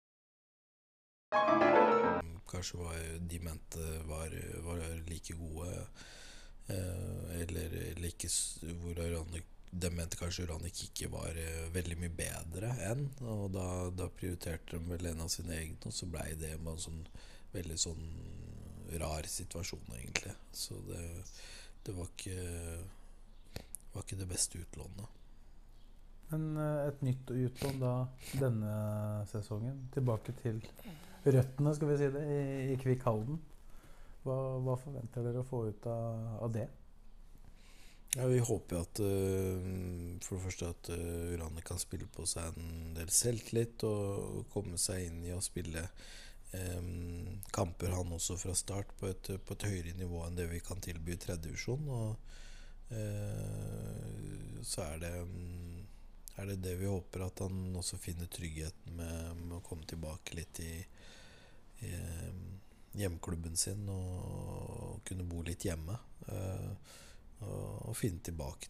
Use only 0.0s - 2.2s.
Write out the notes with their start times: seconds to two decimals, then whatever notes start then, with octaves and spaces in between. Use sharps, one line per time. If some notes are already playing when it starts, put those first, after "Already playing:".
1.32 D#5 G#5 C6 C#6
1.47 D#4 E4 D6
1.61 D4 E4 F4 E5 G5 G#5
1.73 B3 A4 B4 C#5 A5
1.88 A#4 E6
2.04 F2